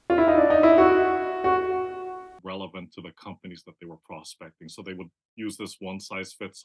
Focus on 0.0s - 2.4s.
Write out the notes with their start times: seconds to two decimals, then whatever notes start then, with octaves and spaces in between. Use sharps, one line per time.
0.10 F4
0.18 E4
0.28 D#4
0.37 D4
0.50 D#4
0.63 E4
0.78 F#4
1.44 F#4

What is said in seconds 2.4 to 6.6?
relevant to the companies that they were prospecting. So they would use this one size fits